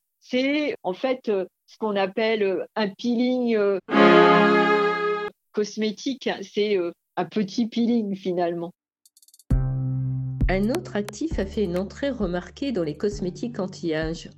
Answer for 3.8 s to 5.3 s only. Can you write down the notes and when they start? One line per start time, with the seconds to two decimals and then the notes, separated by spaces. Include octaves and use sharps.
3.92 F3 G#3 C#4 G#4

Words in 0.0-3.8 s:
C'est en fait euh, ce qu'on appelle un peeling